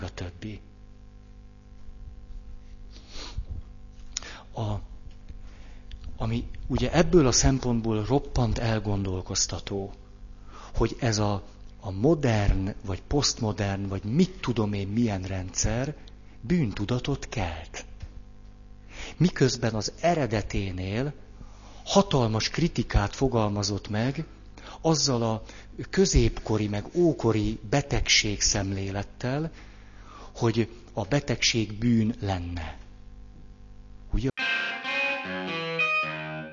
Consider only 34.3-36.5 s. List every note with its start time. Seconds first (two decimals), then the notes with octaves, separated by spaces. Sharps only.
34.39 A#3 C4
34.84 C4 C#4
35.25 F#2
35.47 E3
35.80 D#5
36.03 D#2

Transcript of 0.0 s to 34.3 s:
a többi. A, ami ugye ebből a szempontból roppant elgondolkoztató, hogy ez a, a modern, vagy posztmodern, vagy mit tudom én milyen rendszer bűntudatot kelt. Miközben az eredeténél hatalmas kritikát fogalmazott meg, azzal a középkori, meg ókori betegség szemlélettel, hogy a betegség bűn lenne. Ugye